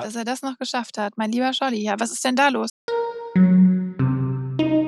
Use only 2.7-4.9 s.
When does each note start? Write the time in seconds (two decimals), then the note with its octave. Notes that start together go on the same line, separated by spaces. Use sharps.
2.88 A#4
3.36 F#3
3.99 C3
4.59 D#4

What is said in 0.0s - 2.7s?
dass er das noch geschafft hat, mein lieber Scholli. Ja, was ist denn da los?